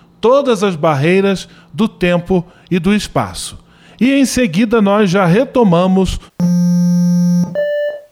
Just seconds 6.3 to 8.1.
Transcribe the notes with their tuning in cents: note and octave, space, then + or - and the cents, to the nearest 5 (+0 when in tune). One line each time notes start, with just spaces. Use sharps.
F3 +10
D5 +0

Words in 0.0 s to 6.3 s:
todas as barreiras do tempo e do espaço. E em seguida nós já retomamos